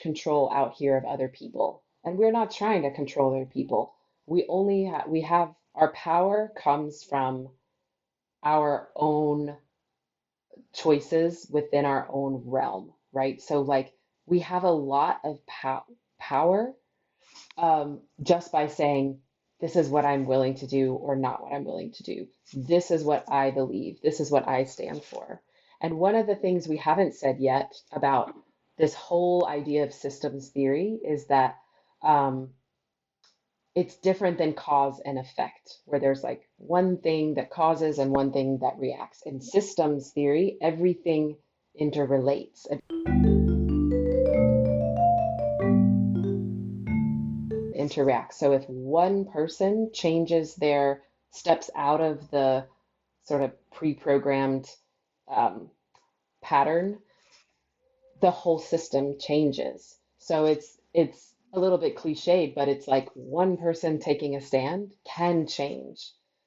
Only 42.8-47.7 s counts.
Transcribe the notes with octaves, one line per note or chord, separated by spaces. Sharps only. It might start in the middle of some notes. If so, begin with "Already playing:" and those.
E4
D2 D3 G3 B3 F4
A4
G4
F4
D4
B4
B4
C5
D5
B2 A3 C5
C5
D5
E5
F5
E5
D5
A2 G3 B3 G4
F4
G4
E2 D3 A3
A4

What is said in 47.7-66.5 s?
interacts. So if one person changes their steps out of the sort of pre-programmed um, pattern, the whole system changes. So it's it's a little bit cliched, but it's like one person taking a stand can change